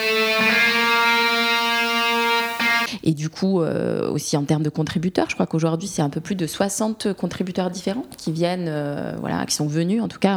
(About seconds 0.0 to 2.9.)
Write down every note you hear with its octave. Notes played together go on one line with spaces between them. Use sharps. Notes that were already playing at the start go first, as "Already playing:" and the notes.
Already playing: A3
A3
A#3
A#3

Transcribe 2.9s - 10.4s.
Et du coup, euh, aussi en termes de contributeurs, je crois qu'aujourd'hui, c'est un peu plus de 60 contributeurs différents qui viennent, euh, voilà, qui sont venus, en tout cas,